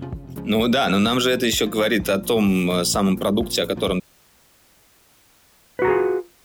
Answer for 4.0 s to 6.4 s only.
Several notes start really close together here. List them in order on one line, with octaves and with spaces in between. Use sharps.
B4 F#4 A#5 G#4 F4